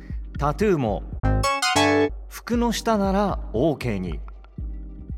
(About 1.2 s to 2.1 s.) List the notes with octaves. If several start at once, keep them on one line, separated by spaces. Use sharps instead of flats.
G#1 C4
C#4 C#6 E7
F#5 C6 D#6 F6 D#7
G2 D3 E5 G#5 A5 C#6